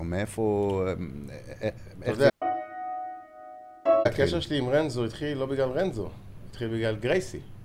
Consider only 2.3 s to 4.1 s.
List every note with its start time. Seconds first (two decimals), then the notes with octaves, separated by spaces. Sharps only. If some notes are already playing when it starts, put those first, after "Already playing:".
2.42 D#5 F#5
3.85 C#5 E5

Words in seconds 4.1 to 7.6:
הקשר שלי עם רנזו התחיל לא בגלל רנזו, התחיל בגלל גרייסי.